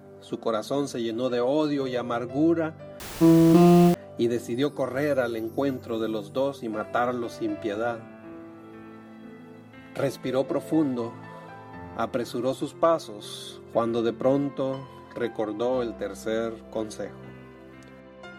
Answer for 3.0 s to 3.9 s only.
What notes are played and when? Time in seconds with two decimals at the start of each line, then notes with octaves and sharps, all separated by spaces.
3.21 E3
3.54 F3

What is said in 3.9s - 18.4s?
y decidió correr al encuentro de los dos y matarlos sin piedad. Respiró profundo, apresuró sus pasos cuando de pronto recordó el tercer consejo.